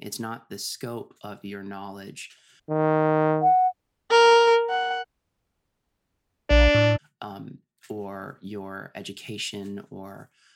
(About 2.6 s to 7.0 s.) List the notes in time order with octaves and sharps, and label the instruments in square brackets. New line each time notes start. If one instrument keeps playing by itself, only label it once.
[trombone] D#3
[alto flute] F#5
[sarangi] A#4
F#5
[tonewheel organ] A#1 [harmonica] D4
[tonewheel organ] A2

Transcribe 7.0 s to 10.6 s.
um, or your education or